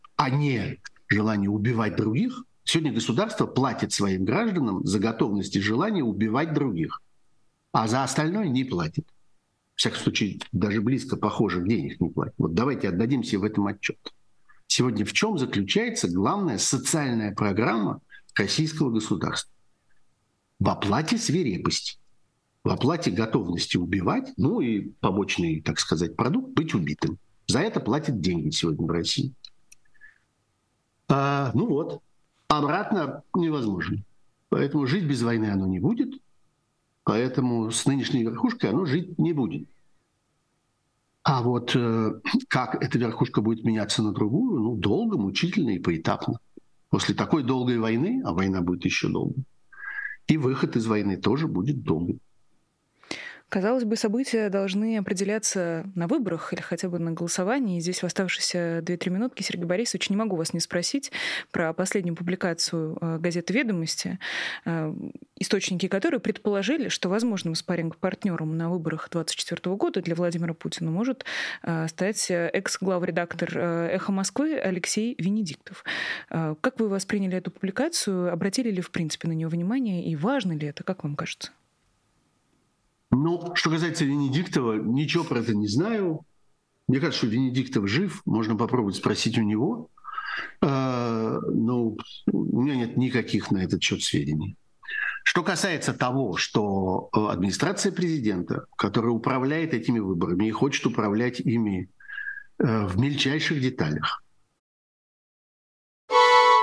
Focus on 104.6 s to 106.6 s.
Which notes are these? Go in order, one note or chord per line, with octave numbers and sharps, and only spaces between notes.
A4 B4 B5 C#6